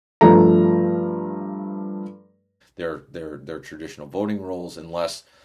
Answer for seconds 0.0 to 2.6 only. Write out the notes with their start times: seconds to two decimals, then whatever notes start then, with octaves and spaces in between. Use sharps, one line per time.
0.21 G2 F3 A3 A#5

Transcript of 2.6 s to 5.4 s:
their their their traditional voting rolls unless